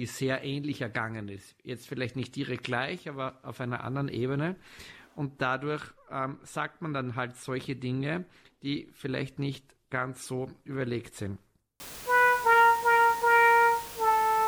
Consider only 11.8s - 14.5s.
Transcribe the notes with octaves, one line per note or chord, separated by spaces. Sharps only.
B4
A#4
A#4
A#4
A4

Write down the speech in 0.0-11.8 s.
sehr ähnlich ergangen ist. Jetzt vielleicht nicht direkt gleich, aber auf einer anderen Ebene. Und dadurch ähm, sagt man dann halt solche Dinge, die vielleicht nicht ganz so überlegt sind.